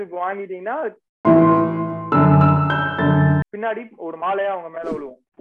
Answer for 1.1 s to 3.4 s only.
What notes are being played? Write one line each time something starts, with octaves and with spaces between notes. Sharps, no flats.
A2 E3 C6
F#2 D3 E6
E6
G6
F#2 D3 A6